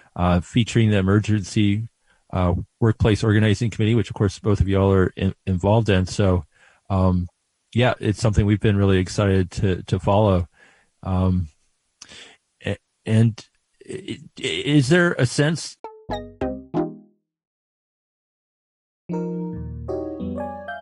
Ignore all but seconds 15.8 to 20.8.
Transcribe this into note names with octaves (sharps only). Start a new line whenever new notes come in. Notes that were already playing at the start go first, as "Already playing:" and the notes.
A4
G1 B3 G#4 D#5 A#6
C#2 C4 G4 D#5
E3 G#3 B3 D#4 F4 G4
F3 D#4 A#4
D#2 A#2
D#4 E4 F#4 G4 C#5 D#5
F2 G3 B3
C#5 D5 G#5
E5 F5 G6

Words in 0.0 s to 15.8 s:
uh, featuring the emergency uh, workplace organizing committee, which of course both of y'all are in, involved in. So, um, yeah, it's something we've been really excited to to follow. Um, and is there a sense?